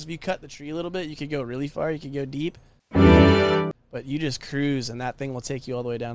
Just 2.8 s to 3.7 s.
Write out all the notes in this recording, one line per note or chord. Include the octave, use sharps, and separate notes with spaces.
F#2 E3 G3 D4 A4 D5
E2
F#2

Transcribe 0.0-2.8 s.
If you cut the tree a little bit, you could go really far. You could go deep,